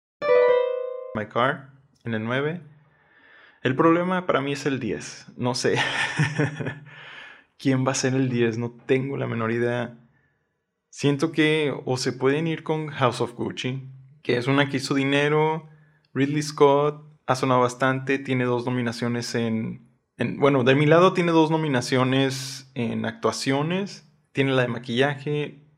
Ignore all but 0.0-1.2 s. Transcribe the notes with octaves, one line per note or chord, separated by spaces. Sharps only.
D5
B4
D#5
B5
C5